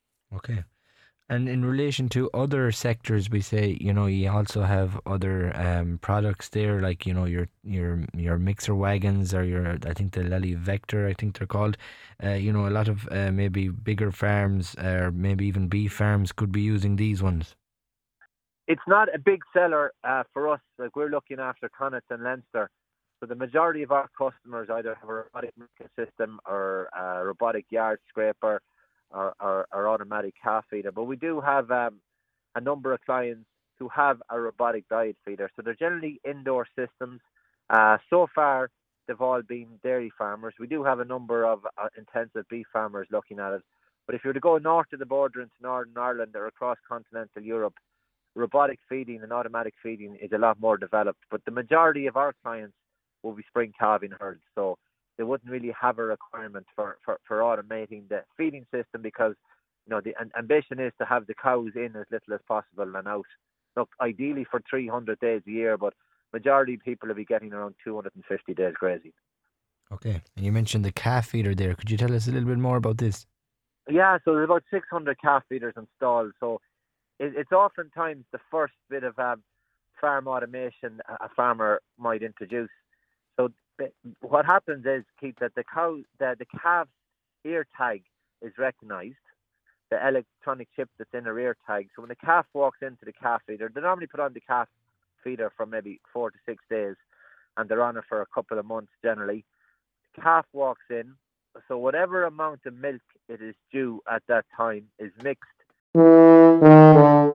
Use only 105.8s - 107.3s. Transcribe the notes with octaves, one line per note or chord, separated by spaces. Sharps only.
E3
D#3
D3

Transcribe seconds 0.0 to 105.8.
Okay. And in relation to other sectors, we say you know you also have other um, products there, like you know your your your mixer wagons or your I think the Lely Vector, I think they're called. Uh, you know, a lot of uh, maybe bigger farms or maybe even beef farms could be using these ones. It's not a big seller uh, for us. Like we're looking after Connacht and Leinster, so the majority of our customers either have a robotic system or a robotic yard scraper or, or, or automatic calf feeder. But we do have um, a number of clients who have a robotic diet feeder. So they're generally indoor systems. Uh, so far, they've all been dairy farmers. We do have a number of uh, intensive beef farmers looking at it. But if you were to go north of the border into Northern Ireland or across continental Europe, robotic feeding and automatic feeding is a lot more developed. But the majority of our clients will be spring calving herds. So they wouldn't really have a requirement for, for, for automating the feeding system because you know the ambition is to have the cows in as little as possible and out. Look, ideally for 300 days a year, but majority of people will be getting around 250 days grazing. Okay, and you mentioned the calf feeder there. Could you tell us a little bit more about this? Yeah, so there's about 600 calf feeders installed. So it, it's oftentimes the first bit of um, farm automation a farmer might introduce. So what happens is, Keith, that the cow, the, the calf's ear tag is recognised, the electronic chip that's in her ear tag. So when the calf walks into the calf feeder, they normally put on the calf feeder for maybe four to six days, and they're on it for a couple of months generally. The calf walks in, so whatever amount of milk it is due at that time is mixed,